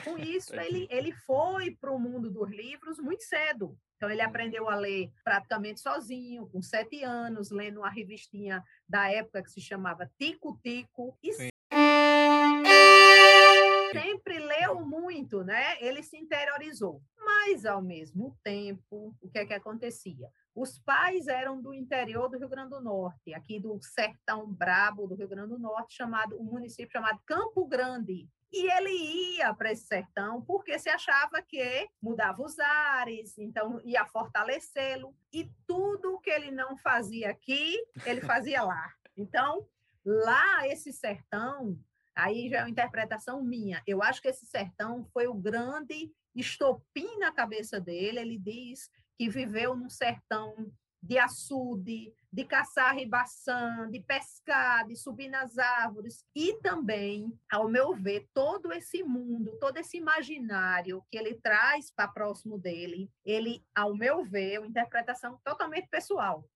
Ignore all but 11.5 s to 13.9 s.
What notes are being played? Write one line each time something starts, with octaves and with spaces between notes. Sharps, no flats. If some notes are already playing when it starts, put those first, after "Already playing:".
D4
G4 D5